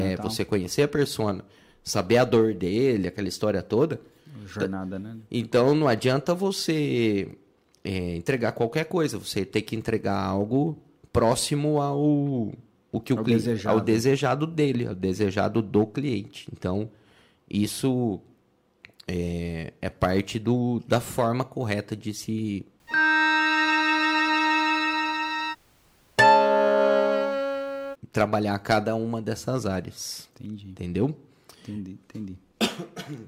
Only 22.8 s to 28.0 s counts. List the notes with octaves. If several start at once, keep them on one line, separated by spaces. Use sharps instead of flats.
D#4 A#5 E6 G6
G#3 C#4 A5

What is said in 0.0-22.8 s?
É, você conhecer a persona, saber a dor dele, aquela história toda. Jornada, né? Então não adianta você é, entregar qualquer coisa, você tem que entregar algo próximo ao, o que o ao, cliente, desejado. ao desejado dele, ao desejado do cliente. Então, isso é, é parte do, da forma correta de se